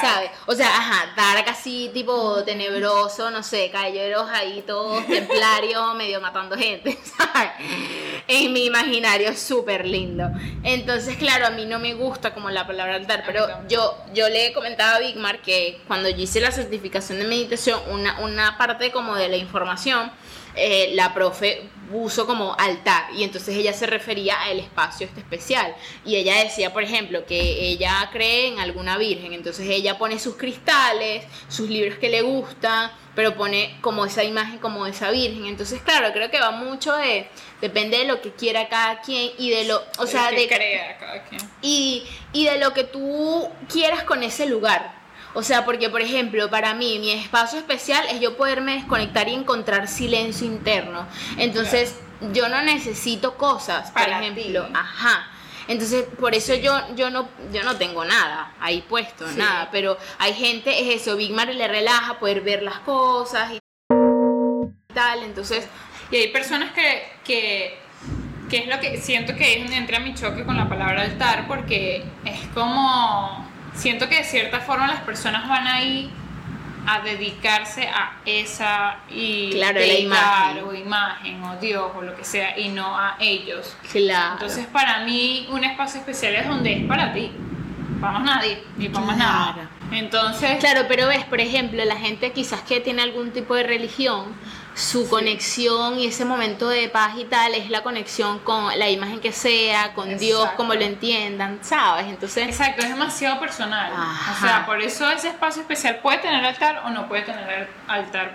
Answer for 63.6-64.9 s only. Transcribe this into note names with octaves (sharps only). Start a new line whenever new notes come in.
B3 A#4 C5 D5 A#5